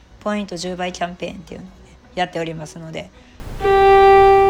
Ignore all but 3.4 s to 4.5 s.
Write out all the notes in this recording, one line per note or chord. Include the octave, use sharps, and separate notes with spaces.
G4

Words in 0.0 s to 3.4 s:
ポイント10倍キャンペーンっていうのを やっておりますので